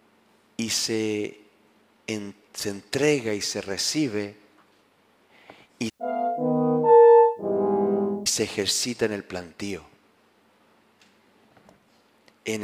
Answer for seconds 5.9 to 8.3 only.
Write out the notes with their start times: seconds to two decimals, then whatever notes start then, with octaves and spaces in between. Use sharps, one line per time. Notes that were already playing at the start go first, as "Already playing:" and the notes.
6.01 A3 B3 B4 E5 F5
6.39 D#3 B3
6.85 A#4 A5
7.40 F2 G#2 B2 E3 G3 G#3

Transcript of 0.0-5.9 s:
y se, se entrega y se recibe y